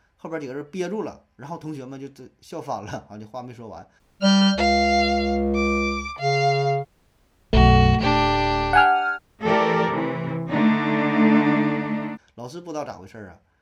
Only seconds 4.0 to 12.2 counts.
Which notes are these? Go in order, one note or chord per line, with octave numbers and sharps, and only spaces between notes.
G3 F6 G6
C#2 F5
D6
C#3 F5
B1 F#2 A3 F#4
D#1 D4 G4
F#5 G#5 F6
E3 A3 G4 A4 A#4 D5
C3 E3
D3 A3 D4 D#4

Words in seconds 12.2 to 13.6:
老师不知道咋回事啊！